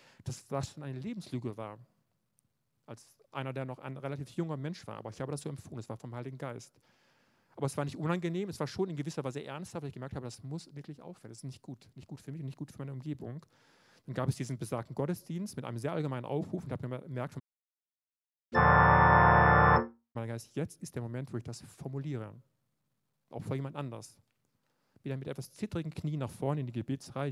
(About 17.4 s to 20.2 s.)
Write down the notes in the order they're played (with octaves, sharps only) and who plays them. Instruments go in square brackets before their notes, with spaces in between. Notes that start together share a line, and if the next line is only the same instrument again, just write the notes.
[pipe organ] D#2 A#2 D3 F3 A6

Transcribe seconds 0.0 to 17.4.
dass das schon eine Lebenslüge war. Als einer, der noch ein relativ junger Mensch war. Aber ich habe das so empfunden, es war vom Heiligen Geist. aber es war nicht unangenehm, es war schon in gewisser Weise ernsthaft, weil ich gemerkt habe, das muss wirklich aufhören. Das ist nicht gut, nicht gut für mich und nicht gut für meine Umgebung. Dann gab es diesen besagten Gottesdienst mit einem sehr allgemeinen Aufruf und habe gemerkt von